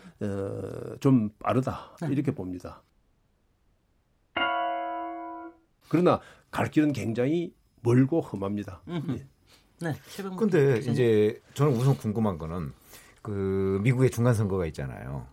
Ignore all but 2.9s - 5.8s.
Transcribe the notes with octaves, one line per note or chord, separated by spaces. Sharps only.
E4 B4 C#5 F5 F#5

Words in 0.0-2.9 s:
어, 좀 빠르다 이렇게 봅니다.